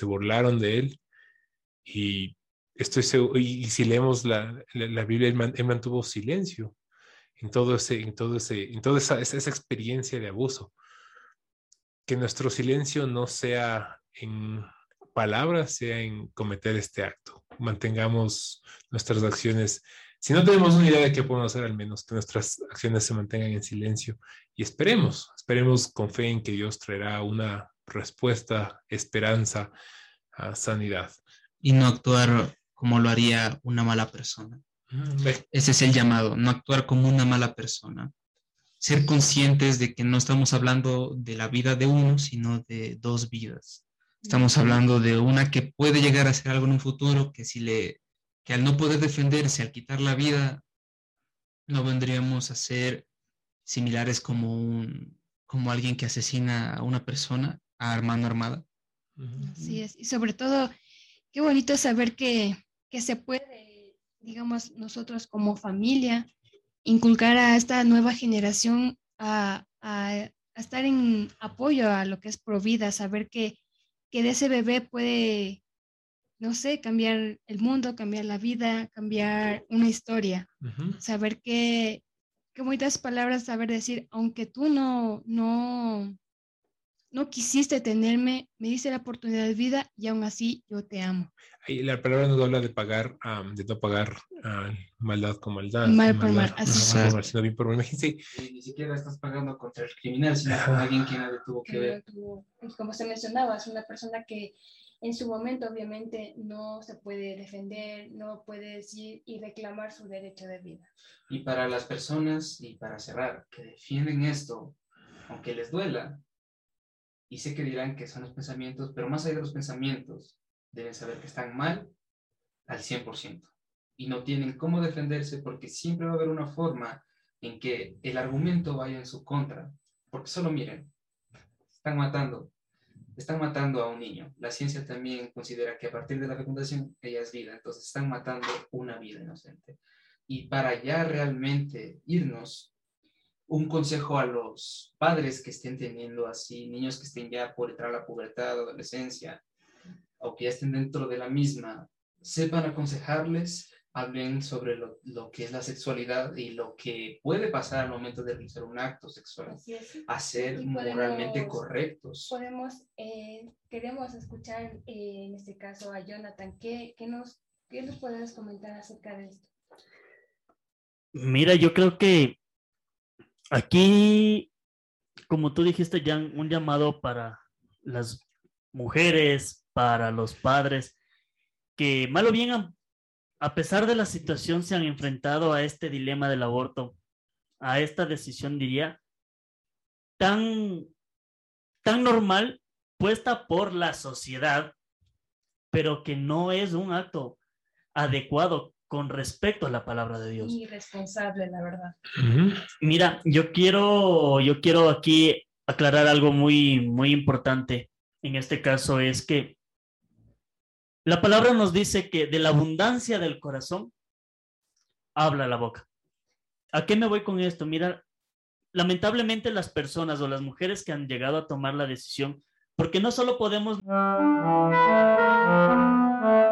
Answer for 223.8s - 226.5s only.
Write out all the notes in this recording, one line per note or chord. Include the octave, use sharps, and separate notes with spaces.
G3
D4
E3
B4
A3
A#4
F3
B3
A3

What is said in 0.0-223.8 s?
burlaron de él. Y estoy seguro, y, si leemos la, la, Biblia, él, mantuvo silencio en todo ese, en todo ese, en toda esa, esa experiencia de abuso. Que nuestro silencio no sea en palabras, sea en cometer este acto. Mantengamos nuestras acciones si no tenemos una idea de qué podemos hacer, al menos que nuestras acciones se mantengan en silencio y esperemos, esperemos con fe en que Dios traerá una respuesta, esperanza, a sanidad. Y no actuar como lo haría una mala persona. Mm, Ese es el llamado, no actuar como una mala persona. Ser conscientes de que no estamos hablando de la vida de uno, sino de dos vidas. Estamos hablando de una que puede llegar a ser algo en un futuro, que si le que al no poder defenderse, al quitar la vida, no vendríamos a ser similares como, un, como alguien que asesina a una persona a mano armada. Así es, y sobre todo, qué bonito saber que, que se puede, digamos, nosotros como familia, inculcar a esta nueva generación a, a, a, estar en apoyo a lo que es Provida, saber que, que de ese bebé puede no sé, cambiar el mundo, cambiar la vida, cambiar una historia. Saber que, qué bonitas palabras, saber decir, aunque tú no, no, no quisiste tenerme, me diste la oportunidad de vida y aún así yo te amo. Y la palabra no habla de pagar, de no pagar uh, maldad con maldad. Mal por mal, así no, sino bien por Imagínate. ni siquiera estás pagando contra el criminal, sino con alguien que nadie tuvo que, ver. Como se mencionaba, es una persona que en su momento obviamente no se puede defender, no puede decir y reclamar su derecho de vida. Y para las personas, y para cerrar, que defienden esto, aunque les duela, y sé que dirán que son los pensamientos, pero más allá de los pensamientos, deben saber que están mal al 100%. Y no tienen cómo defenderse porque siempre va a haber una forma en que el argumento vaya en su contra. Porque solo miren, están matando, están matando a un niño. La ciencia también considera que a partir de la fecundación ella es vida, entonces están matando una vida inocente. Y para ya realmente irnos, un consejo a los padres que estén teniendo así, niños que estén ya por entrar a la pubertad, adolescencia, o que ya estén dentro de la misma, sepan aconsejarles hablen sobre lo, lo, que es la sexualidad y lo que puede pasar al momento de realizar un acto sexual, a ser moralmente correctos. Podemos, eh, queremos escuchar eh, en este caso a Jonathan, ¿qué, qué, nos, ¿qué nos puedes comentar acerca de esto? Mira, yo creo que aquí, como tú dijiste, Jan, un llamado para las mujeres, para los padres, que mal o bien, a pesar de la situación, se han enfrentado a este dilema del aborto, a esta decisión, diría, tan, tan normal, puesta por la sociedad, pero que no es un acto adecuado con respecto a la palabra de Dios. Irresponsable, la verdad. Mira, yo quiero, yo quiero aquí aclarar algo muy, muy importante. En este caso es que la palabra nos dice que de la abundancia del corazón habla la boca. ¿A qué me voy con esto? Mira, lamentablemente las personas o las mujeres que han llegado a tomar la decisión, porque no solo podemos